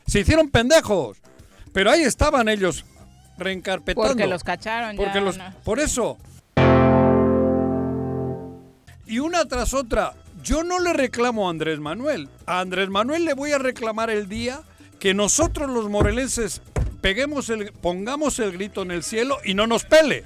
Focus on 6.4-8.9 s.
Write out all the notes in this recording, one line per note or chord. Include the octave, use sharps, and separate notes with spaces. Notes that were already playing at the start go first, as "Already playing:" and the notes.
F2 C3 A3 C4